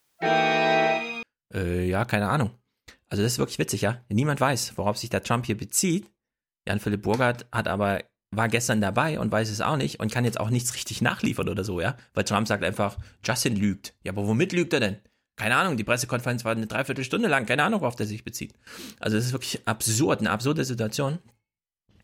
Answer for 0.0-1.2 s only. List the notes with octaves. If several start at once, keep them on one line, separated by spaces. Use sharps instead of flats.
E3 A#3 D#4 F#4 A4 E5 G5 D#6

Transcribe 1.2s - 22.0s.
Äh, ja, keine Ahnung. Also das ist wirklich witzig, ja. Niemand weiß, worauf sich der Trump hier bezieht. Jan-Philipp Burghardt hat aber, war gestern dabei und weiß es auch nicht und kann jetzt auch nichts richtig nachliefern oder so, ja. Weil Trump sagt einfach, Justin lügt. Ja, aber womit lügt er denn? Keine Ahnung, die Pressekonferenz war eine Dreiviertelstunde lang, keine Ahnung, worauf der sich bezieht. Also das ist wirklich absurd, eine absurde Situation.